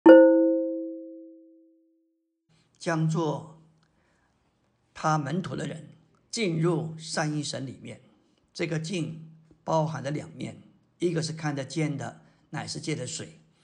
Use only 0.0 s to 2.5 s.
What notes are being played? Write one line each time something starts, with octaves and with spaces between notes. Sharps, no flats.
E4 C5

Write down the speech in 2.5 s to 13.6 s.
将做他门徒的人进入三一神里面。这个镜包含了两面，一个是看得见的，乃是借的水。